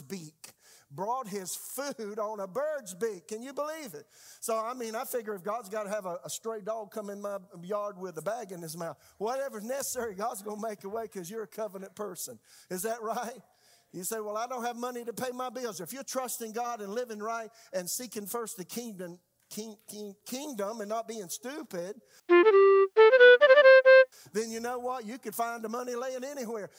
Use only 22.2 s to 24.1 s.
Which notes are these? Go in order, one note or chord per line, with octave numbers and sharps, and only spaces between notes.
F4
A4
G4
A4
C5
B4
D5
C5
D5
C5
C5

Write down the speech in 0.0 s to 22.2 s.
beak? Brought his food on a bird's beak. Can you believe it? So, I mean, I figure if God's got to have a, a stray dog come in my yard with a bag in his mouth, whatever's necessary, God's going to make a way because you're a covenant person. Is that right? You say, Well, I don't have money to pay my bills. If you're trusting God and living right and seeking first the kingdom, king, king, kingdom and not being stupid,